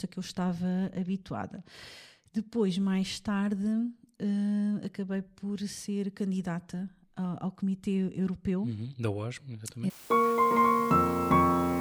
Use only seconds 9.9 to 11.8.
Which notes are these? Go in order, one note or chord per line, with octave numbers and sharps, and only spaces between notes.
A#3 C#6
C6
A#3
C6
C#6
F2 E6
F2 C#6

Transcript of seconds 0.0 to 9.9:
a que eu estava habituada. Depois, mais tarde, uh, acabei por ser candidata ao, ao Comitê Europeu. Uhum, da OSM, exatamente.